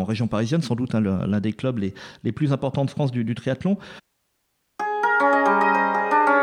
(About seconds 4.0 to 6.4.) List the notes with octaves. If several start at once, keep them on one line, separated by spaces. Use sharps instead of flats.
G#4
A#4
C#4
D#5
G3
D#5
C5
G#4
D4
C#4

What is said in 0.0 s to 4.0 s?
région parisienne, sans doute hein, l'un des clubs les, plus importants de France du, triathlon.